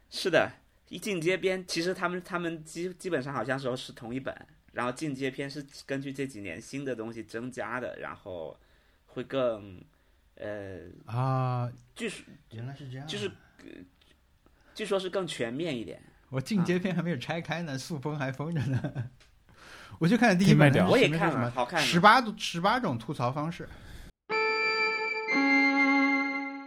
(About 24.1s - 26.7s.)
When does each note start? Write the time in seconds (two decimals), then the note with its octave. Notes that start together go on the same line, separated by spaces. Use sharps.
24.30 A4 D7
25.29 C#4 C7